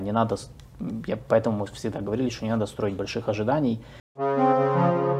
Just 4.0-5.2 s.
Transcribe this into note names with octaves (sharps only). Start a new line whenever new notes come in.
C#3
C4
C#3
F3
C#3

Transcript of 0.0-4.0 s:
не надо, я, поэтому мы всегда говорили, что не надо строить больших ожиданий